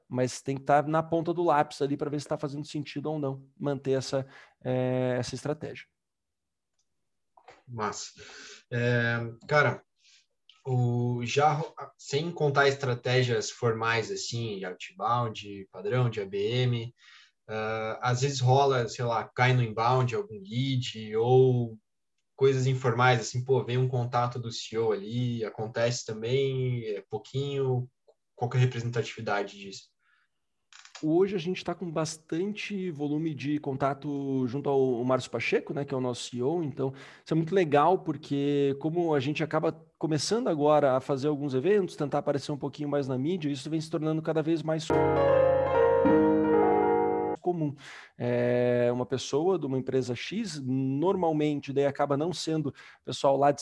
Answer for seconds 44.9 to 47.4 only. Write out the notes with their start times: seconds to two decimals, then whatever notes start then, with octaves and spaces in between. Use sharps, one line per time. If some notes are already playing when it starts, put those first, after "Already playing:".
Already playing: F2 C#3 D#4 F4 G#4 A#4
45.16 C#5
45.28 C5
45.66 C5
45.75 A#4
45.82 C5
46.05 G#2 D#3 A#4
46.44 A#4
46.53 G#4
46.62 F#4
46.72 G#4
46.82 A#4